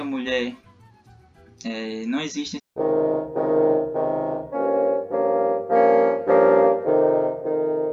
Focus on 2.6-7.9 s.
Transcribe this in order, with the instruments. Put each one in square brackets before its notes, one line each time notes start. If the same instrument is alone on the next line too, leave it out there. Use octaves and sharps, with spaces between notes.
[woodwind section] C#2 C3 D#3
C#2 C3 D#3
C#2 C3 D#3
G2 F3 A#3 C#4
G2 F3 A#3 C#4
G2 F3 A#3 C#4
G2 F3 A#3 C#4
F2 C3 D#3
F2 C3 D#3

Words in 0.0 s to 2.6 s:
mulher é, não existem